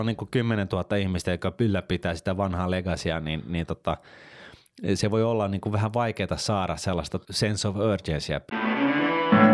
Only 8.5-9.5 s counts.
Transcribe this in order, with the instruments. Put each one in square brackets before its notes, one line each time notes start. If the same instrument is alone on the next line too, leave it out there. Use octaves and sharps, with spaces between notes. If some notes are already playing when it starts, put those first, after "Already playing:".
[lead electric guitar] A2
B2
C#3
D3
E3
[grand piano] A2 [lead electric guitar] D3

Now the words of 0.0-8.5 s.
on niin kuin 10 000 ihmistä, jotka ylläpitää sitä vanhaa legacia, niin, niin tota, se voi olla niin kuin vähän vaikeaa saada sellaista sense of urgency